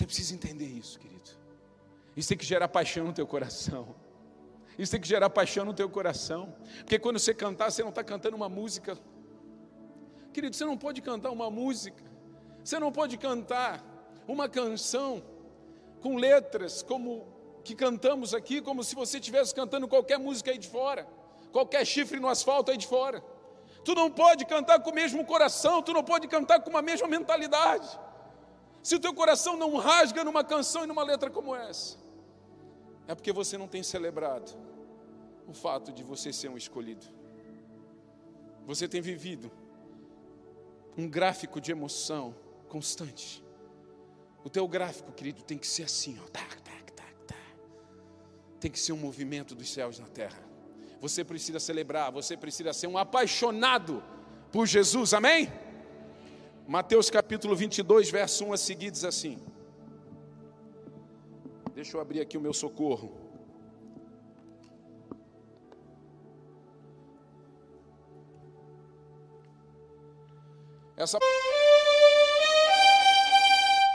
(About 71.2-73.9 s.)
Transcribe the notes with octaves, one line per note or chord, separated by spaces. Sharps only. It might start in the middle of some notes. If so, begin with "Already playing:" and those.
Already playing: C5
D5
D#5
G5
G5
G5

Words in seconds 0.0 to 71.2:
precisa entender isso, querido. Isso tem que gerar paixão no teu coração. Isso tem que gerar paixão no teu coração. Porque quando você cantar, você não está cantando uma música Querido, você não pode cantar uma música, você não pode cantar uma canção com letras como que cantamos aqui, como se você estivesse cantando qualquer música aí de fora, qualquer chifre no asfalto aí de fora. Tu não pode cantar com o mesmo coração, tu não pode cantar com a mesma mentalidade. Se o teu coração não rasga numa canção e numa letra como essa, é porque você não tem celebrado o fato de você ser um escolhido. Você tem vivido um gráfico de emoção constante. O teu gráfico, querido, tem que ser assim, ó. Tac, tac, tac, tac. Tem que ser um movimento dos céus na terra. Você precisa celebrar, você precisa ser um apaixonado por Jesus, amém? Mateus capítulo 22, verso 1 a seguir diz assim. Deixa eu abrir aqui o meu socorro. Essa